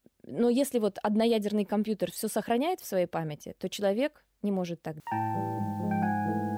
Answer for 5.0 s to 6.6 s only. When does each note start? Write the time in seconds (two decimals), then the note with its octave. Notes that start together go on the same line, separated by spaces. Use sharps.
5.07 A#5
5.11 A2 G5 A5
5.34 E3 G3
5.57 G#2
5.80 F3 G#3
5.91 G5
6.02 G#2 F#5 G#5
6.25 E3 A3